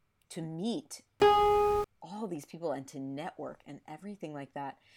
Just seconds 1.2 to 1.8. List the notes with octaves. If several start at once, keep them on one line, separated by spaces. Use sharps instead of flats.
G#4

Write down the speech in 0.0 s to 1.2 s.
to meet